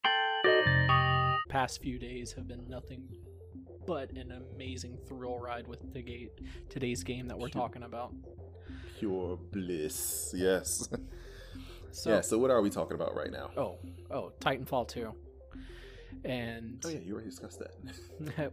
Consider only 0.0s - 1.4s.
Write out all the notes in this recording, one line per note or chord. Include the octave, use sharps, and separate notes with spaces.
A4 G5 C6 F#7
D#4 F#4 A4 C5 D5 D#5 A#6
F2 C3 A6
G4 D#5 C#6 D#6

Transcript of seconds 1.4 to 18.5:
past few days have been nothing but an amazing thrill ride with the gate, today's game that we're talking about. Pure bliss, yes. So, yeah, so what are we talking about right now? Oh, oh, Titanfall 2. And Oh yeah, you already discussed that.